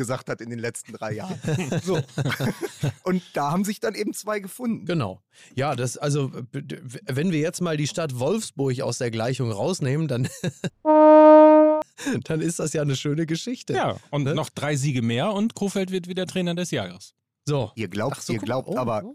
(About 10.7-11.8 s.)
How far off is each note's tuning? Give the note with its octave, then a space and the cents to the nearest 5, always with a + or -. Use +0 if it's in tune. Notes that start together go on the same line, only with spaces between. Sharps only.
D#4 -20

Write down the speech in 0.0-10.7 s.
gesagt hat in den letzten drei Jahren. so. Und da haben sich dann eben zwei gefunden. Genau. Ja, das, also, wenn wir jetzt mal die Stadt Wolfsburg aus der Gleichung rausnehmen, dann,